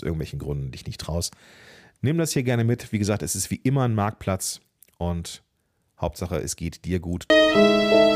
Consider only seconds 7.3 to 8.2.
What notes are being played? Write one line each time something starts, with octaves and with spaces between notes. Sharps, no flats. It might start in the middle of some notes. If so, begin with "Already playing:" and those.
Already playing: D#4 A4 D#5
G#3 E5
D#4 A4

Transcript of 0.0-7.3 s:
irgendwelchen Gründen dich nicht traust. Nimm das hier gerne mit. Wie gesagt, es ist wie immer ein Marktplatz und Hauptsache, es geht dir gut.